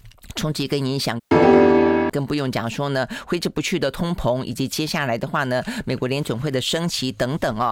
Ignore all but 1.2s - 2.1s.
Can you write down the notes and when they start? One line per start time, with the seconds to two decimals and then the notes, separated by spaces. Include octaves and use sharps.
1.31 F2 E3 B3 D4 F4 A4
1.42 E4 G4
1.53 D4 F4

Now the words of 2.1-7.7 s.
更不用讲说呢，挥之不去的通膨，以及接下来的话呢，美国联准会的升息等等哦。